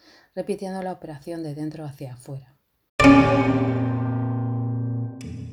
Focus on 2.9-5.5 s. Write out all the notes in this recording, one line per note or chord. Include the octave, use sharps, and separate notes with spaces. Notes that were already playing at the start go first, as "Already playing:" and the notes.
A#2 C4 C#4 G4 D5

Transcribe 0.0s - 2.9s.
repitiendo la operación de dentro hacia afuera.